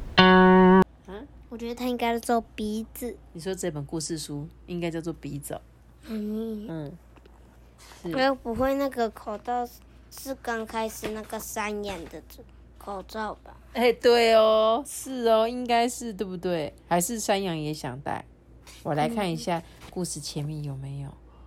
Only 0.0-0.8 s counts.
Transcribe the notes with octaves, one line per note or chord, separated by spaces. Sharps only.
F#3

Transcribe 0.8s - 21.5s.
啊，我觉得它应该叫做鼻子。你说这本故事书应该叫做鼻子？嗯嗯。我又不会那个口罩是刚开始那个三眼的口罩吧？哎，对哦，是哦，应该是对不对？还是山羊也想戴？我来看一下故事前面有没有？